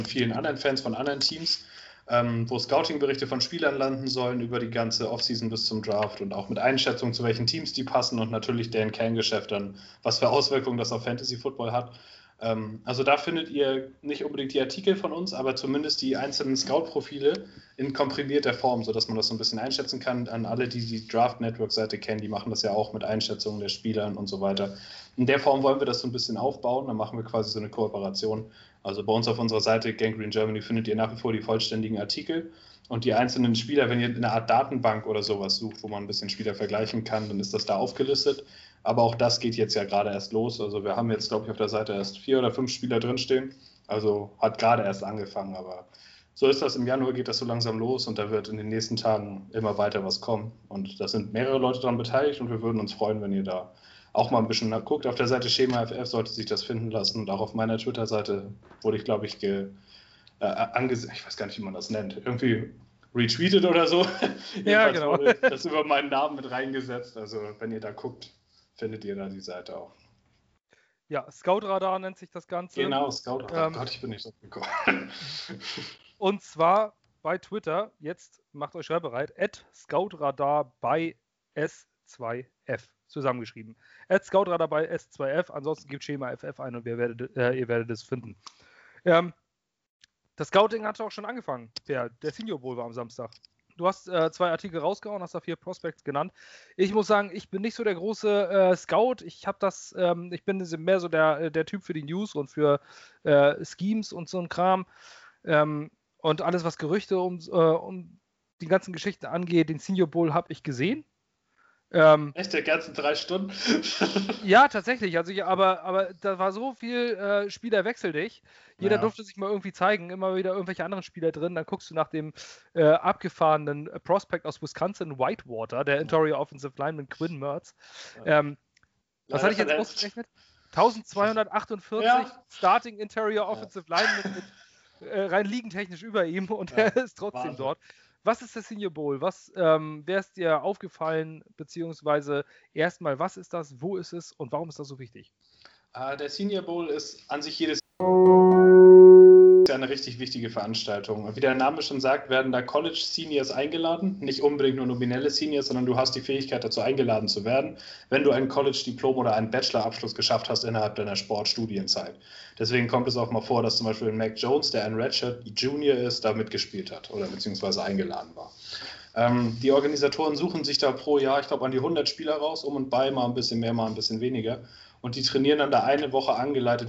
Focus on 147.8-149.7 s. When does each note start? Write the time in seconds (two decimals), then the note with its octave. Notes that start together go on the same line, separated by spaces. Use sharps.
148.00 F#3
148.26 F#3
148.51 F#4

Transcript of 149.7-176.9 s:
Jahr eine richtig wichtige Veranstaltung. Wie der Name schon sagt, werden da College Seniors eingeladen. Nicht unbedingt nur nominelle Seniors, sondern du hast die Fähigkeit dazu eingeladen zu werden, wenn du ein College-Diplom oder einen Bachelor-Abschluss geschafft hast innerhalb deiner Sportstudienzeit. Deswegen kommt es auch mal vor, dass zum Beispiel Mac Jones, der ein Redshirt Junior ist, da mitgespielt hat oder beziehungsweise eingeladen war. Ähm, die Organisatoren suchen sich da pro Jahr, ich glaube, an die 100 Spieler raus, um und bei, mal ein bisschen mehr, mal ein bisschen weniger. Und die trainieren dann da eine Woche angeleitet